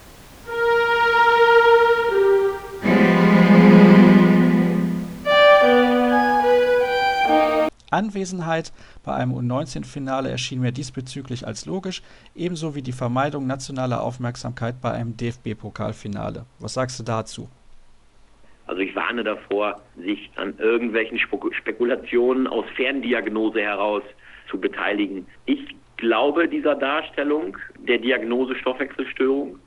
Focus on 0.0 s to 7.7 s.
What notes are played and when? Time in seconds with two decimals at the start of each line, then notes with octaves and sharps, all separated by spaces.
0.50 A#4
2.11 G4
2.83 F3 G3 G#3 B3
5.27 D5 G5
5.64 B3
6.10 G#5
6.42 B4
6.82 G5
7.25 A#3 D#4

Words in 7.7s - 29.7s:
Anwesenheit bei einem U19-Finale erschien mir diesbezüglich als logisch, ebenso wie die Vermeidung nationaler Aufmerksamkeit bei einem DFB-Pokalfinale. Was sagst du dazu? Also ich warne davor, sich an irgendwelchen Spekulationen aus Ferndiagnose heraus zu beteiligen. Ich glaube dieser Darstellung der Diagnose Stoffwechselstörung.